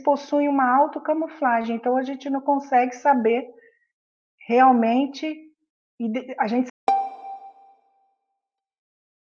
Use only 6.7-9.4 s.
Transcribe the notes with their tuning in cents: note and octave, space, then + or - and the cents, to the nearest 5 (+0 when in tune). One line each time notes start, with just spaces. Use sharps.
G5 -10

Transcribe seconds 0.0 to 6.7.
possuem uma autocamuflagem, então a gente não consegue saber realmente a gente